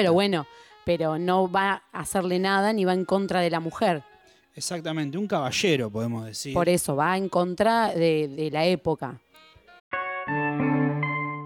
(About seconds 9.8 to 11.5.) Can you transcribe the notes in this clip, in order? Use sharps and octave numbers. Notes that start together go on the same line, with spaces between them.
F#4 C#5
D3 A5
C4 C#4 A4
C6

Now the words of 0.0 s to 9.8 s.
Pero bueno, pero no va a hacerle nada ni va en contra de la mujer. Exactamente, un caballero podemos decir. Por eso, va en contra de, de la época.